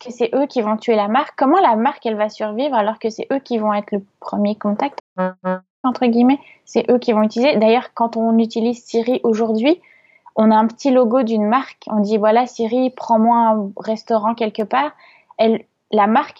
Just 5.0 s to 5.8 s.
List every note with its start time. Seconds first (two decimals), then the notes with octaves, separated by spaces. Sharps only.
5.18 F#3
5.45 F#3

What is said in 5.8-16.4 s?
entre guillemets? C'est eux qui vont utiliser. D'ailleurs, quand on utilise Siri aujourd'hui, on a un petit logo d'une marque. On dit, voilà, Siri, prends-moi un restaurant quelque part. Elle, la marque